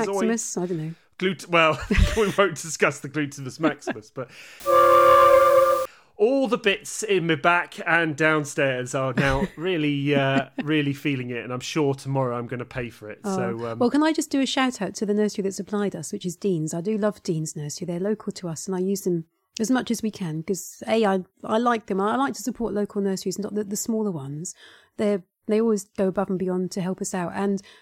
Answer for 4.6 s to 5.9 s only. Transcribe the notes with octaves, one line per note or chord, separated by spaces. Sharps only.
F4 C5 C#5 D6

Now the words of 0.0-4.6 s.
maximus. I don't know. Glut- well, we won't discuss the gluteus maximus, but